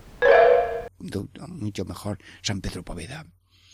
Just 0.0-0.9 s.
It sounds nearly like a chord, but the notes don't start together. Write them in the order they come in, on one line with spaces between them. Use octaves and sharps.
B4 C#5 A#4 E5 F5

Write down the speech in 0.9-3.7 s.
mucho mejor San Pedro Poveda.